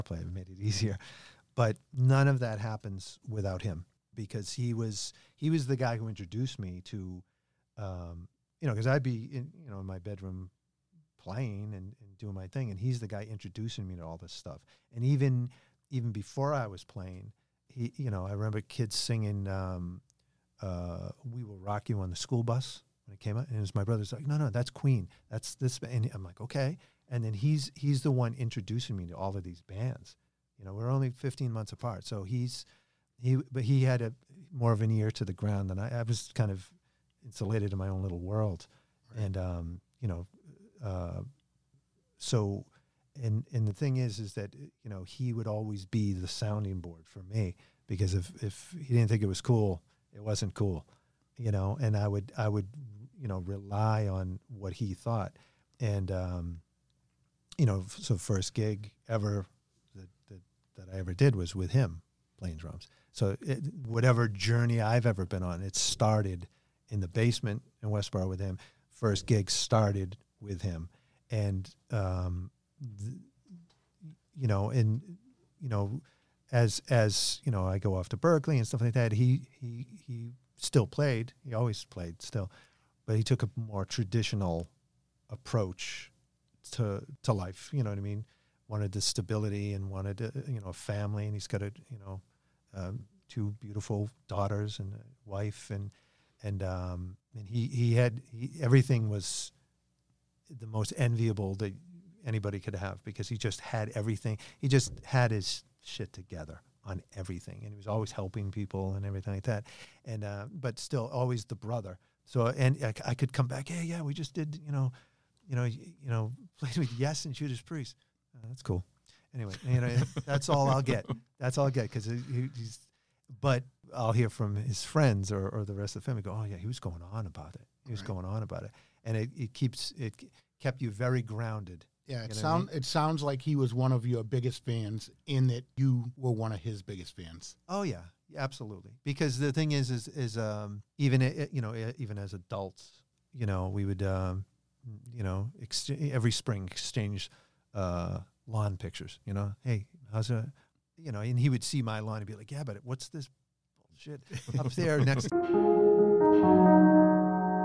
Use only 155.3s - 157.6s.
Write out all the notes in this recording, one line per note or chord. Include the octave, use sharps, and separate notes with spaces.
F4
G#3
G#3
G#3
D#4
F#3
D#4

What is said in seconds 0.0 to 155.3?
player, it made it easier. But none of that happens without him because he was he was the guy who introduced me to, um, you know, because I'd be in you know in my bedroom playing and, and doing my thing, and he's the guy introducing me to all this stuff. And even even before I was playing, he you know I remember kids singing. Um, uh, we will rock you on the school bus when it came out, and it was my brother's like, no, no, that's Queen, that's this, and I'm like, okay, and then he's he's the one introducing me to all of these bands. You know, we're only 15 months apart, so he's he, but he had a more of an ear to the ground than I. I was kind of insulated in my own little world, and um, you know, uh, so and and the thing is is that you know he would always be the sounding board for me because if if he didn't think it was cool it wasn't cool you know? And i would i would you know rely on what he thought. And um you know so first gig ever that that, that i ever did was with him playing drums. So it, whatever journey i've ever been on it started in the basement in Westborough with him. First gig started with him. And um you know and you know as as you know i go off to Berklee and stuff like that he he he still played. He always played still but he took a more traditional approach to to life you know what i mean wanted the stability and wanted a, you know a family and he's got a you know um, two beautiful daughters and a wife and and um and he he had he, everything was the most enviable that anybody could have because he just had everything. He just had his shit together on everything, and he was always helping people and everything like that. And uh, but still, always the brother. So and I, I could come back. Hey, yeah, we just did. You know, you know, you, you know, played with Yes and Judas Priest. Uh, that's cool. Anyway, you know, that's all I'll get. That's all I'll get because he, he's. But I'll hear from his friends or, or the rest of the family go, oh yeah, he was going on about it. He was Right. going on about it, and it, it keeps it kept you very grounded. Yeah, You it know what I sound mean? it sounds like he was one of your biggest fans in that you were one of his biggest fans. Oh yeah, absolutely. Because the thing is, is is um, even uh, you know uh, even as adults, you know, we would um, you know ex- every spring exchange uh, lawn pictures. You know, hey, how's it? You know, and he would see my lawn and be like, yeah, but what's this shit up there next